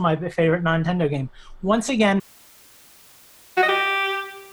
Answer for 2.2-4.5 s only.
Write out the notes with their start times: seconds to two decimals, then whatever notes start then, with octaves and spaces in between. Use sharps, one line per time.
3.57 F#4
3.63 D#5
3.68 G4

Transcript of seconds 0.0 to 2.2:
my favorite Nintendo game. Once again,